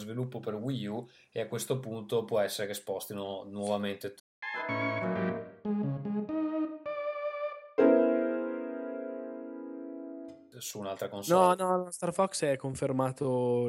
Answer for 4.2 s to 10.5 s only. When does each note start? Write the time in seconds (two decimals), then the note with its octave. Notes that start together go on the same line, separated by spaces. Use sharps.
4.43 G#5 A5 C6
4.54 D#4 B4 E5
4.69 A2 C#4 C#6
5.01 A#2 F#3 C#4
5.16 G#2 F#3 G4
5.65 G#3
5.83 C#3
6.05 G#3
6.29 D#4
6.86 D5
7.78 B3 C#4 E4 G#4 A#4 C5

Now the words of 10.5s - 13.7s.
su un'altra console. No, no, Star Fox è confermato